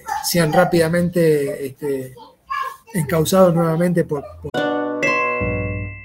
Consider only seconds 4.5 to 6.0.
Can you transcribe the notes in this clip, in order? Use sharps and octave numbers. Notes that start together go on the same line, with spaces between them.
B2 D4 F#5
C#5 C6 B6 C7 E7
A#1 G2